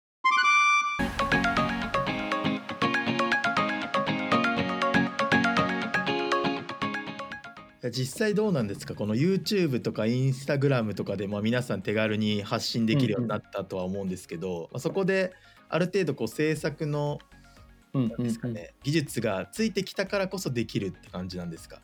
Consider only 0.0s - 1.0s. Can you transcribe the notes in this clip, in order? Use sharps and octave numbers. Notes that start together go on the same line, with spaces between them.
C6
D6
F#6
D6